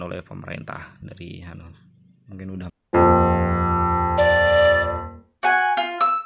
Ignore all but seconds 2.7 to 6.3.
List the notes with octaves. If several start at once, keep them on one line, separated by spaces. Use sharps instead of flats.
D#1 F2 F3
D5
F#4 F#5 G#5
F4
E6